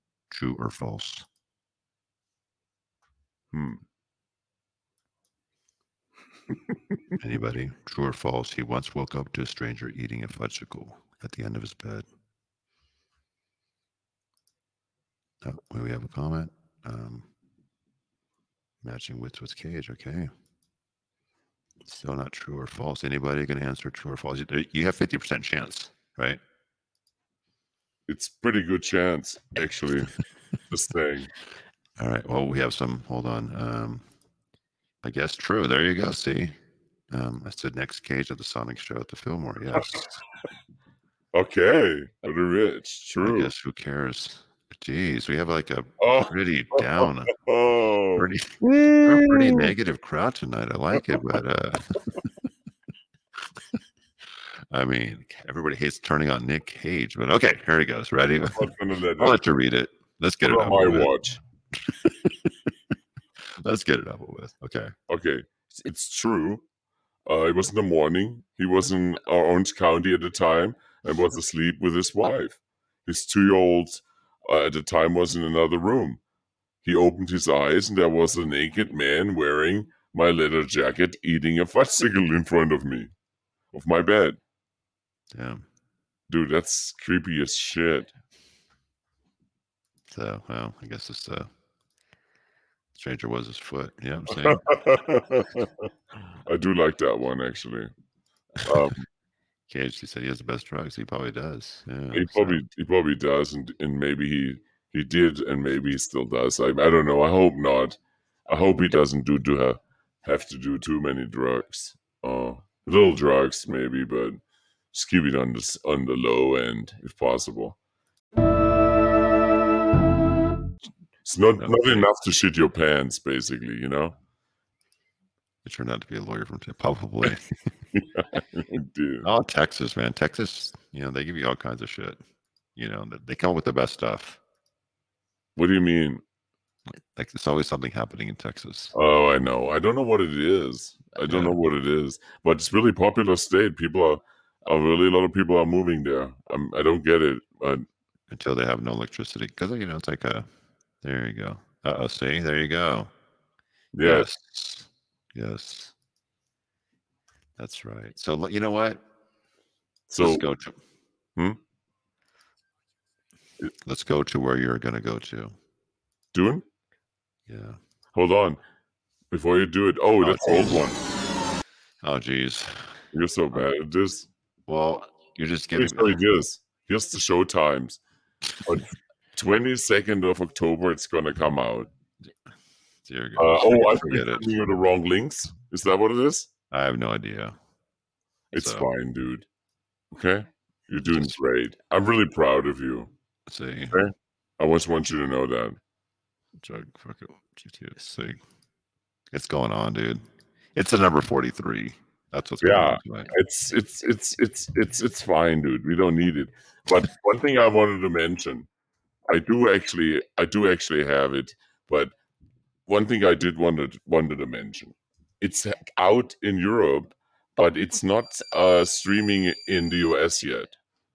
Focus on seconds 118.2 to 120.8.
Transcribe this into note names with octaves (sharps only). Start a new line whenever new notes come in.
F#1 D#2 A#2 A3 E4 D5 E5
F#1 F2 C#3 A#3 C4